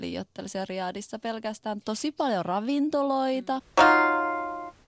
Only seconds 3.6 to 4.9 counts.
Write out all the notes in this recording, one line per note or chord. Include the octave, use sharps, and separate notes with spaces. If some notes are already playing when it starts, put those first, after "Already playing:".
F#3 D#4 F4